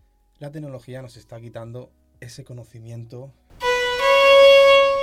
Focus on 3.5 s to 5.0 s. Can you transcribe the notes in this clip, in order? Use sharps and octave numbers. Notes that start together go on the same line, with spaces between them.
B4
C#5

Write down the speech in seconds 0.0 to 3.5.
la tecnología nos está quitando ese conocimiento